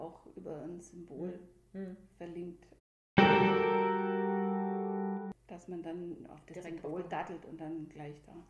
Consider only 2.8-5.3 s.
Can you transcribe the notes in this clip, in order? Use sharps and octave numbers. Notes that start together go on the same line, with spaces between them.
G3 F#4 G4 A4 A#4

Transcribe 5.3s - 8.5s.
dass man dann auf das Direkt Symbol dattelt und dann gleich da